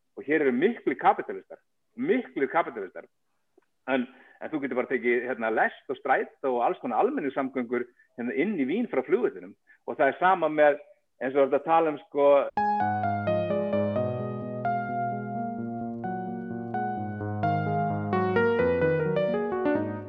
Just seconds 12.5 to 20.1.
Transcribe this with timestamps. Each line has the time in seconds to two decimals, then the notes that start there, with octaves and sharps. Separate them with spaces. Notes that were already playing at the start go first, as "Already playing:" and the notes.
12.57 G#3 G#5
12.80 G#2 F#5
13.03 G#2 F5
13.27 F3 D#5
13.50 G#3 D5
13.73 G#2 D5
13.96 B2 D#5
14.19 G#3
14.42 B2
14.65 G#3 F5
14.89 B2
15.12 G#3
15.35 A#3
15.58 A#2
15.81 A#2
16.04 F#3 F#5
16.27 A#3
16.50 A#2
16.74 G#3 F#5
16.97 G#2
17.20 G#2
17.43 D#3 F5
17.66 G#3
17.90 G#2
18.13 F#3 F#4
18.36 A#3 A#4
18.59 F2 B4
18.81 D#3 B4
19.00 A#4
19.05 F#3
19.16 D5
19.28 A#3
19.34 G#4
19.52 A#3 F#4
19.65 D4
19.75 G#2 D#4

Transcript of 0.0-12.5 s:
og hér eru miklu kapitalistar, miklu kapitalistar. En, en þú getur bara tekið hérna, lest og strætt og alls konar almennu samgöngur hérna, inn í Vín frá flugvöldunum og það er sama með eins og þetta tala um sko